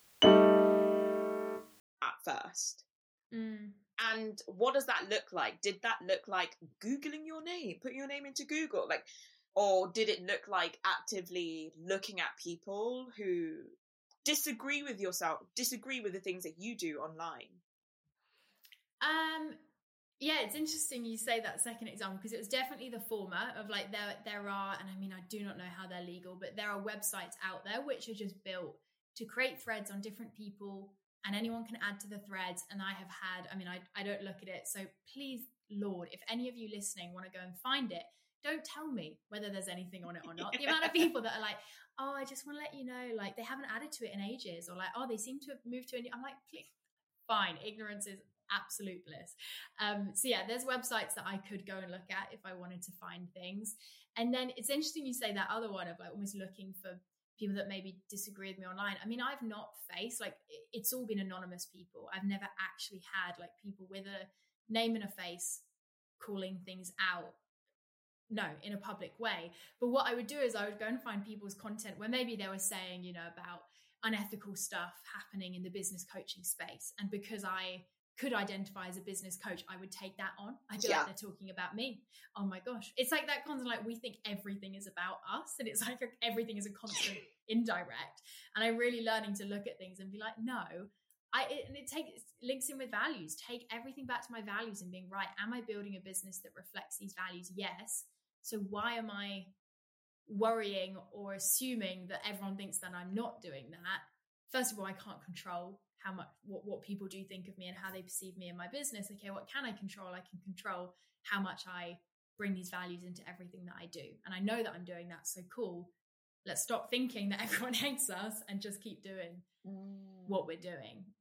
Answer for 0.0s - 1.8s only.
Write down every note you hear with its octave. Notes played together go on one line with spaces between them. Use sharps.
G3 A3 D#4 F#7